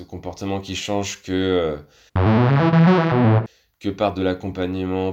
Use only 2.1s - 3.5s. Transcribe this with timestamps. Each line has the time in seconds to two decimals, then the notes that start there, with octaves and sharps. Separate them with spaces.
2.16 F#2
2.26 A2
2.38 B2
2.49 C#3
2.60 E3
2.73 E3
2.87 F#3
2.98 E3
3.12 B2
3.24 A2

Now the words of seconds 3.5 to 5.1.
que par de l'accompagnement,